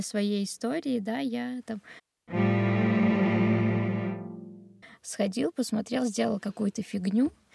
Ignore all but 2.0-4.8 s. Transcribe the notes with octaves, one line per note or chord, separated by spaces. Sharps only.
A2 F3 G3 A3